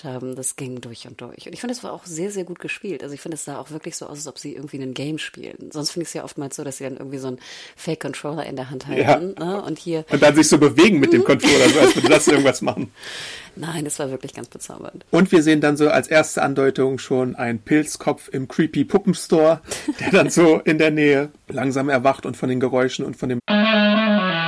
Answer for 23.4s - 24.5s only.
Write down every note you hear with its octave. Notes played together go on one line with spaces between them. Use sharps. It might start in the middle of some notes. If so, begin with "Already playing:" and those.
G#3
A3
G#3
A3
G#3
F#3
E3